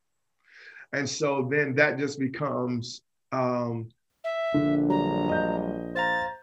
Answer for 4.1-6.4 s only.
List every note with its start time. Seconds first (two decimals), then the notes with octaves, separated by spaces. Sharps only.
4.24 E5
4.54 A#1 D3
4.89 F#3 G3 A#5
5.29 D#5 G6
5.95 C5 F5 A#5 A6